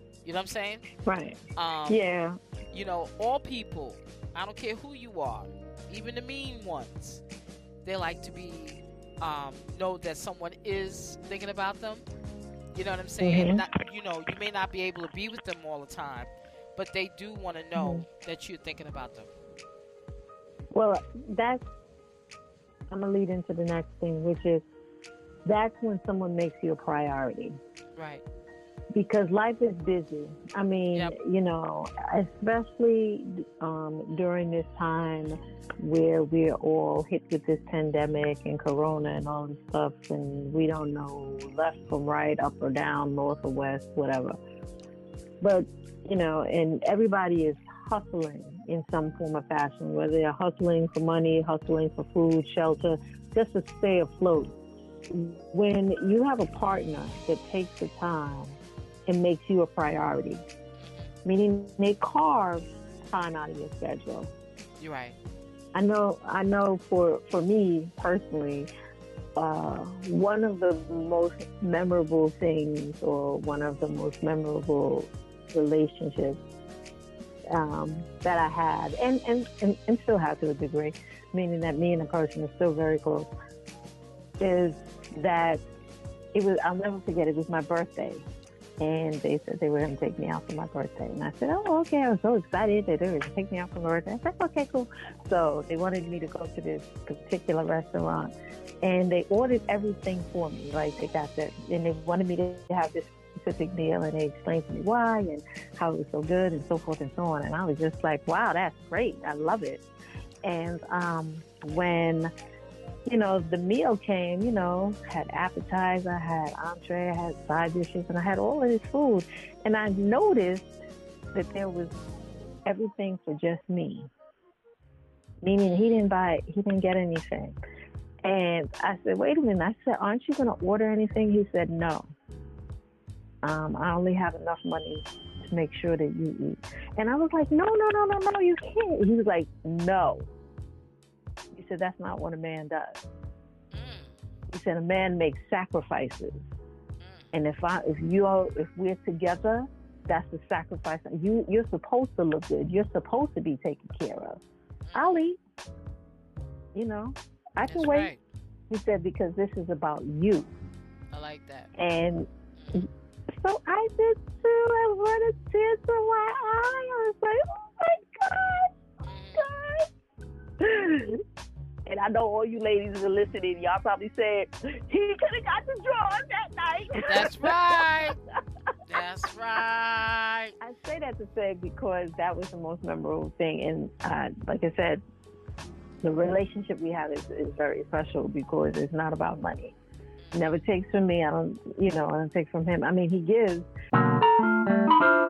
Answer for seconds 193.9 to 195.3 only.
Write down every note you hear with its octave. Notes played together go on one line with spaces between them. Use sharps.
B2 D3 F#3 A#3
A4 A#5
A3 F4
G3 A3
D#4 B5
D4 E4 F4 C5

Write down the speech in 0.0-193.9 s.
You know what I'm saying? Right. Um, Yeah. You know, all people, I don't care who you are, even the mean ones, they like to be um, know that someone is thinking about them. You know what I'm saying? Mhm. Not, you know, you may not be able to be with them all the time, but they do want to know that you're thinking about them. Well, that's, I'm going to lead into the next thing, which is that's when someone makes you a priority Right. because life is busy. I mean, Yep. you know, especially um, during this time where we're all hit with this pandemic and corona and all this stuff, and we don't know left from right, up or down, north or west, whatever. But, you know, and everybody is hustling in some form or fashion, whether they're hustling for money, hustling for food, shelter, just to stay afloat. When you have a partner that takes the time and makes you a priority, meaning they carve time out of your schedule. You're right. I know, I know for, for me personally, uh, one of the most memorable things or one of the most memorable relationships um, that I had and, and, and, and still have to a degree, meaning that me and the person are still very close, is that it was, I'll never forget, it was my birthday. And they said they were going to take me out for my birthday. And I said, oh, okay. I was so excited that they were going to take me out for my birthday. I said, okay, cool. So they wanted me to go to this particular restaurant. And they ordered everything for me. Like they got that. And they wanted me to have this specific meal. And they explained to me why and how it was so good and so forth and so on. And I was just like, wow, that's great. I love it. And um, when you know, the meal came, you know, had appetizer, had entree, I had side dishes, and I had all of this food. And I noticed that there was everything for just me. Meaning he didn't buy, he didn't get anything. And I said, wait a minute. I said, aren't you going to order anything? He said, no. Um, I only have enough money to make sure that you eat. And I was like, no, no, no, no, no, you can't. He was like, no. He said, that's not what a man does. Mm, He said, a man makes sacrifices. mm. And if I, if you are, if we're together, that's the sacrifice. You, you're supposed to look good. You're supposed to be taken care of. I'll eat. You know, I can That's wait. right. He said, because this is about you. I like that. And Mm. So I did too. I wanted tears in my eye. I was like, oh my God. Mm. God. And I know all you ladies are listening. Y'all probably said, he could have got the drawers that night. That's right. That's right. I say that to say because that was the most memorable thing. And uh, like I said, the relationship we have is, is very special because it's not about money. Never takes from me. I don't, you know, I don't take from him. I mean, he gives,